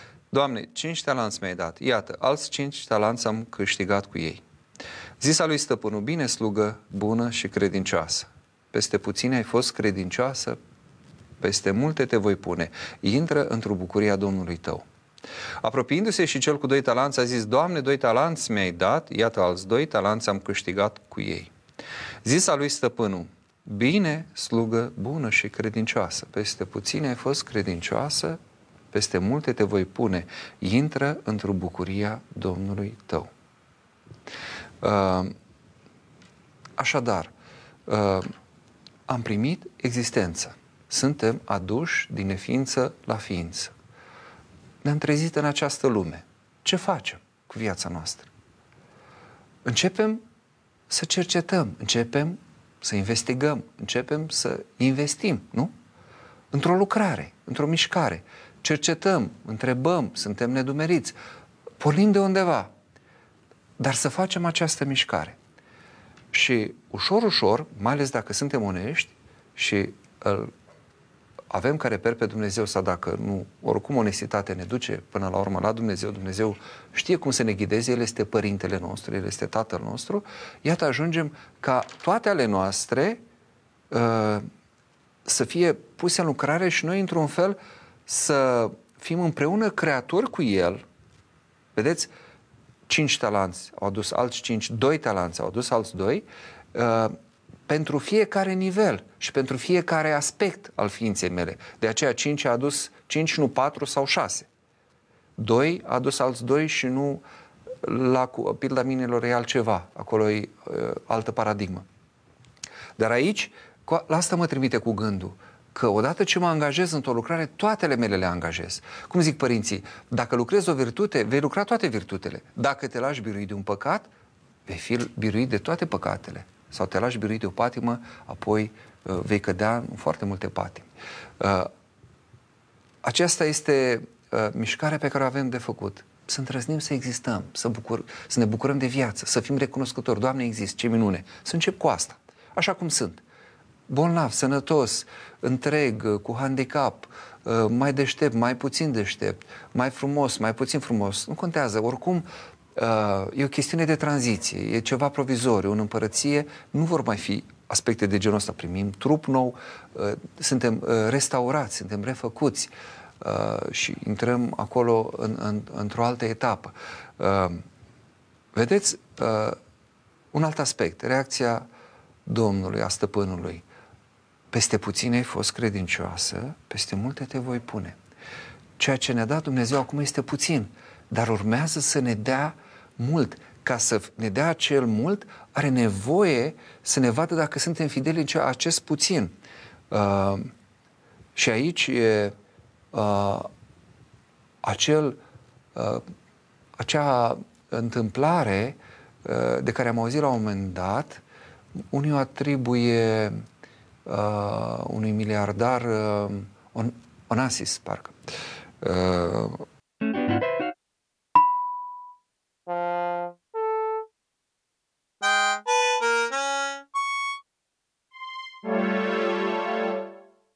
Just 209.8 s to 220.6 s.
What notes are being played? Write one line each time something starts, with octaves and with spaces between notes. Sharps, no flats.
A3 C#4
B3 D4 D#4 F#4 G4
G#2 B3 D4 E4 F4 F#5
B4 C5 E5
D#4 F#4 C#5 F5
B5
F3
A4
G#3 G5
B4 A5
A#3 A#4
C#4
C#6
C6
G3 A3 F4 A4 C#5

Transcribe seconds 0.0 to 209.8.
Doamne, cinci talanți mi-ai dat, iată, alți cinci talanți am câștigat cu ei. Zisa lui stăpânul, bine slugă, bună și credincioasă. Peste puține ai fost credincioasă, peste multe te voi pune. Intră într-o bucuria Domnului tău. Apropiindu-se și cel cu doi talanți a zis, Doamne, doi talanți mi-ai dat, iată alți doi talanți am câștigat cu ei. Zisa lui stăpânul, bine, slugă bună și credincioasă, peste puține ai fost credincioasă, peste multe te voi pune, intră într-o bucuria Domnului tău. Uh, așadar, uh, am primit existență. Suntem aduși din neființă la ființă. Ne-am trezit în această lume. Ce facem cu viața noastră? Începem să cercetăm, începem să investigăm, începem să investim, nu? Într-o lucrare, într-o mișcare. Cercetăm, întrebăm, suntem nedumeriți, pornim de undeva. Dar să facem această mișcare. Și ușor, ușor, mai ales dacă suntem onești și îl avem care reper pe Dumnezeu sau dacă nu, oricum onestitatea ne duce până la urmă la Dumnezeu, Dumnezeu știe cum să ne ghideze, El este Părintele nostru, El este Tatăl nostru, iată ajungem ca toate ale noastre uh, să fie puse în lucrare și noi într-un fel să fim împreună creatori cu El. Vedeți, cinci talanți au adus alți cinci, doi talanți au adus alți doi, uh, pentru fiecare nivel și pentru fiecare aspect al ființei mele. De aceea 5 a adus 5, nu 4 sau 6. 2 a adus alți 2 și nu la pilda minelor e altceva. Acolo e uh, altă paradigmă. Dar aici, la asta mă trimite cu gândul că odată ce mă angajez într-o lucrare, toate mele le angajez. Cum zic părinții, dacă lucrezi o virtute, vei lucra toate virtutele. Dacă te lași birui de un păcat, vei fi biruit de toate păcatele sau te lași biruit de o patimă, apoi uh, vei cădea în foarte multe patimi. Uh, aceasta este uh, mișcarea pe care o avem de făcut. Să întrăznim să existăm, să, bucur, să ne bucurăm de viață, să fim recunoscători. Doamne, există, ce minune! Să încep cu asta, așa cum sunt. Bolnav, sănătos, întreg, cu handicap, mai deștept, mai puțin deștept, mai frumos, mai puțin frumos. Nu contează. Oricum, Uh, e o chestiune de tranziție, e ceva provizoriu. În împărăție nu vor mai fi aspecte de genul ăsta. Primim trup nou, uh, suntem uh, restaurați, suntem refăcuți și intrăm acolo în, în, într-o altă etapă. Vedeți, un alt aspect, reacția Domnului, a stăpânului. Peste puține ai fost credincioasă, peste multe te voi pune. Ceea ce ne-a dat Dumnezeu acum este puțin, dar urmează să ne dea mult. Ca să ne dea acel mult, are nevoie să ne vadă dacă suntem fideli în acest puțin. Uh, și aici e uh, acel, uh, acea întâmplare uh, de care am auzit la un moment dat, unii o atribuie uh, unui miliardar uh, On, Onasis, parcă, uh,